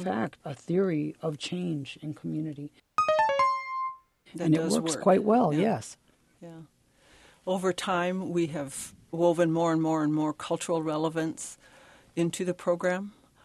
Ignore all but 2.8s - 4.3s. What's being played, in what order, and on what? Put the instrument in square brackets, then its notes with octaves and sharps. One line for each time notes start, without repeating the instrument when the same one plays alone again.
[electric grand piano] D#6
D#5
A5
C#5
C6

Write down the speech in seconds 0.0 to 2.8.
fact, a theory of change in community.